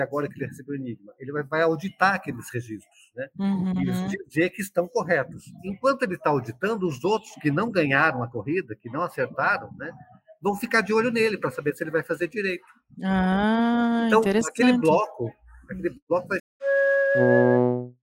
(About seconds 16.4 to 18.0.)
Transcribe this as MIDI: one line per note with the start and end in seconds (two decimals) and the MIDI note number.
16.62 17.53 73
17.17 17.86 47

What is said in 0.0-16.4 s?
agora que ele recebeu o enigma? Ele vai, vai auditar aqueles registros, né? E uhum. dizer que estão corretos. Enquanto ele está auditando, os outros que não ganharam a corrida, que não acertaram, né, vão ficar de olho nele para saber se ele vai fazer direito. Ah, Então, aquele bloco, aquele bloco vai